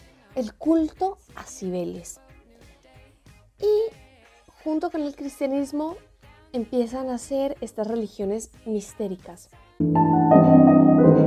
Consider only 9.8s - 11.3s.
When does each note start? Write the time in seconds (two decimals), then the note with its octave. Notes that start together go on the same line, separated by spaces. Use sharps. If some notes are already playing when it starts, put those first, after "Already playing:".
Already playing: G2 E3 A3
9.95 A5
10.13 F#5
10.31 G2 E3 G3 C4 D#5
10.67 D#5
10.98 B4
11.04 D#3 A3 C5